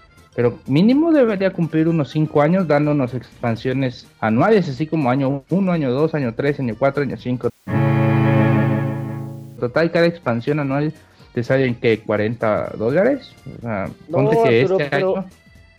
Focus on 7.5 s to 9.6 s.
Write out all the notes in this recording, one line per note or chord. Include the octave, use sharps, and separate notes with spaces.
A2 C#3